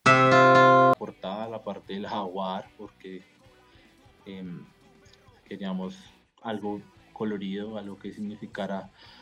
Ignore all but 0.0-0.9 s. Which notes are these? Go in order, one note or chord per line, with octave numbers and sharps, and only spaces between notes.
C3 E5
F4
F4